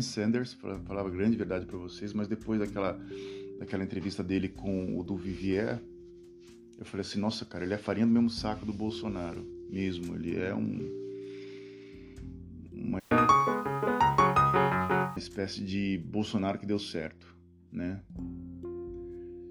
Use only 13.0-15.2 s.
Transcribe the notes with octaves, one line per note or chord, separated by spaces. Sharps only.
B2 A#3 D#4
D#6
C#3 C#6
G#3 B3
C#3
G#3 B3
C#2 A#5
C#3 F#3 C#6
C#2 D#6
C#3 F#3
F#2
C#3 F#3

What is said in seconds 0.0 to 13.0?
Sanders, falava grande verdade para vocês, mas depois daquela, daquela entrevista dele com o do Vivier, eu falei assim, nossa, cara, ele é farinha do mesmo saco do Bolsonaro, mesmo. Ele é um uma